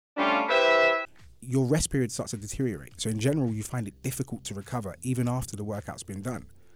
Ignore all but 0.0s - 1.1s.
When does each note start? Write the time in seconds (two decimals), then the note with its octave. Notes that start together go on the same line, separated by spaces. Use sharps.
0.17 G3 A3 C#4 D4 F4
0.49 E4 G4 B4 C5 E5